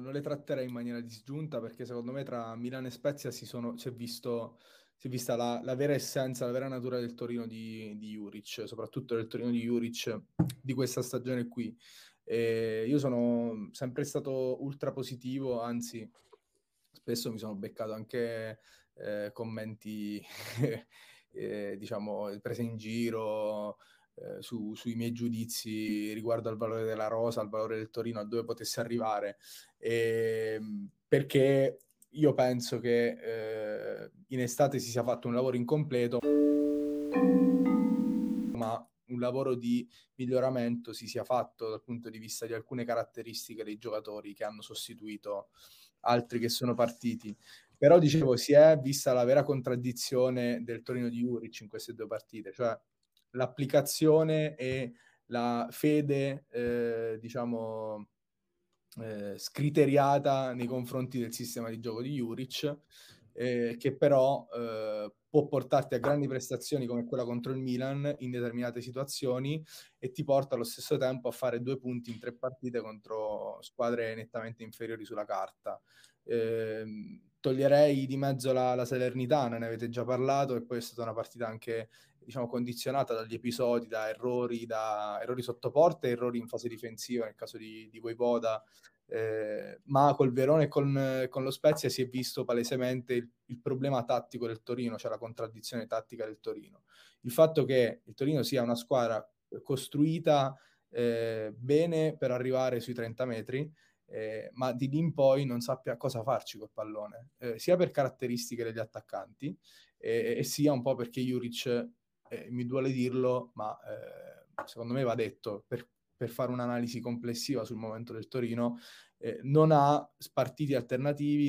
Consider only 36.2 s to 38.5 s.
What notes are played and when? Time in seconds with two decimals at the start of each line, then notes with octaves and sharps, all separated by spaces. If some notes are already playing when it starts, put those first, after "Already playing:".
36.22 D4 A4 D5
37.12 F#3 G3 C4 C#4 B4
37.65 G3 A3 A#3 D#4